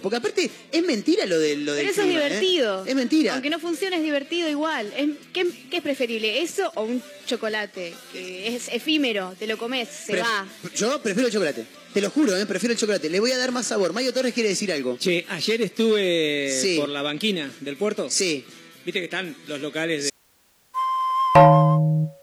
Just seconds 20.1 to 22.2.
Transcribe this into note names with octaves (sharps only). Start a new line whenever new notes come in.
C6
D#3 C#5 F5 A5 B5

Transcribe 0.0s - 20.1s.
Porque aparte, es mentira lo, de, lo del Pero eso es ¿eh? divertido. Es mentira. Aunque no funcione, es divertido igual. Es- ¿Qué, qué es preferible? ¿Eso o un chocolate? Que es efímero, te lo comes, se Pref- va. Yo prefiero el chocolate. Te lo juro, ¿eh? prefiero el chocolate. Le voy a dar más sabor. Mayo Torres quiere decir algo. Che, ayer estuve Sí. por la banquina del puerto. Sí. Viste que están los locales de.